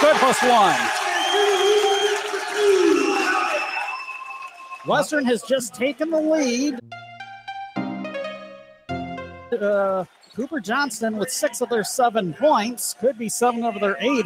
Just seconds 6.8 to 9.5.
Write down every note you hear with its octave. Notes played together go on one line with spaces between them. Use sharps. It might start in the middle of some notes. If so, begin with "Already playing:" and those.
Already playing: A#2
F5
G5
G5
C3 G3 C4 D#4 F5
D#5
C#5
D#5
F2 C3 F3 F5
C5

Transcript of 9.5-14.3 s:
Uh, Cooper Johnston with six of their seven points. Could be seven of their eight.